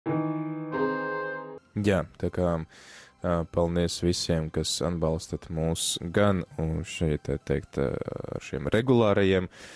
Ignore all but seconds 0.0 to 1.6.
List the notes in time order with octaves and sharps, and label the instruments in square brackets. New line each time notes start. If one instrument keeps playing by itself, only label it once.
[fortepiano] D#3 E3
[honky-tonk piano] C4 G#4 A#5 [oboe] C5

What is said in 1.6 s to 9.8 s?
Jā, tā kā paldies visiem, kas atbalstat mūs gan šeit, te teikt, uh, ar šiem regulārajiem